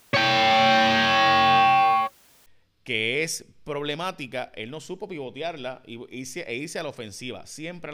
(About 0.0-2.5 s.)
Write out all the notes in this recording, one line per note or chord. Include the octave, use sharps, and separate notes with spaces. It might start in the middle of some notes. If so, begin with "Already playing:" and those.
C#5 G5